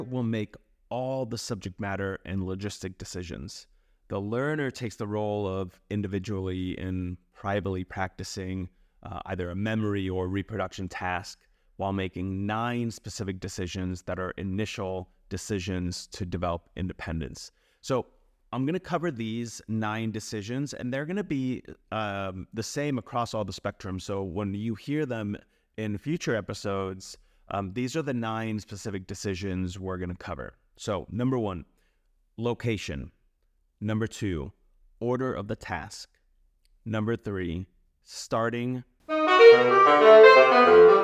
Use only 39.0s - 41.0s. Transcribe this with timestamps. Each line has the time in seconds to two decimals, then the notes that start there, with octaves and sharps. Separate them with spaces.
39.09 D#4
39.27 F#4
39.39 A#4
39.52 B2
39.71 G4
39.86 D3
40.01 A3
40.23 C5
40.35 C3
40.52 B3
40.64 F2
40.88 G3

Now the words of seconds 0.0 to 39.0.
will make all the subject matter and logistic decisions. The learner takes the role of individually and privately practicing uh, either a memory or reproduction task while making nine specific decisions that are initial decisions to develop independence. So I'm going to cover these nine decisions, and they're going to be um, the same across all the spectrum. So when you hear them in future episodes, um, these are the nine specific decisions we're going to cover. So, number one, location. Number two, order of the task. Number three, starting